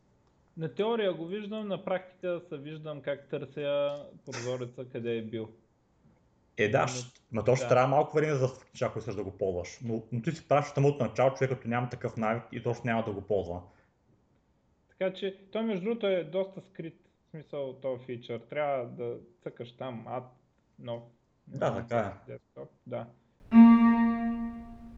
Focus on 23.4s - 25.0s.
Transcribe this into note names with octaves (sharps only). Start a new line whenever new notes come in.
A#3